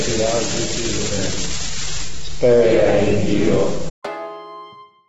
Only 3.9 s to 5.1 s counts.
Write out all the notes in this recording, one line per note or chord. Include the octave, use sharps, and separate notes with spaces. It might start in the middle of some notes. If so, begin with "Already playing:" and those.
E3 D4 F4 G#4 C#5 E5 C6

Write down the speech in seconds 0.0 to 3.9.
ti agiti Spera in Dio,